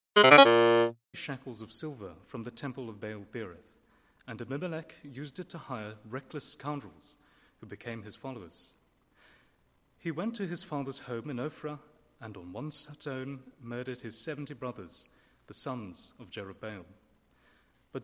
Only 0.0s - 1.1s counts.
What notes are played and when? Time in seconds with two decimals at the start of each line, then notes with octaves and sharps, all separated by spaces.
0.16 G#3
0.23 C3
0.30 D3
0.38 C#4
0.45 A#2